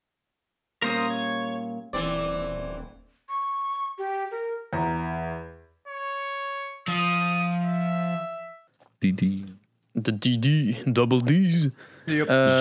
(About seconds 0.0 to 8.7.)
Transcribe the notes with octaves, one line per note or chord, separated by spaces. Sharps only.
A#2 G3 C#4 A#4 C5 D#6
C#5
D#1 E3 C4 D5
C#6
G4
A#4
E2 A#5
C#5
F3 D#6
E5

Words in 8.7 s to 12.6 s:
Die, die. De DD, Double D's. Eh,